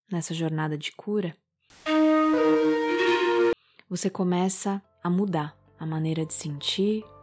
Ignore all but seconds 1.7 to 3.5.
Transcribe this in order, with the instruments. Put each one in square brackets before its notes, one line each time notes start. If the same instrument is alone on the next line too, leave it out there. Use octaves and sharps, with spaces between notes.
[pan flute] D#4 [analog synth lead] D#5
[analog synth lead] B4
A#4
[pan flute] F4
F#4
F4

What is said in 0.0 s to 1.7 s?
nessa jornada de cura,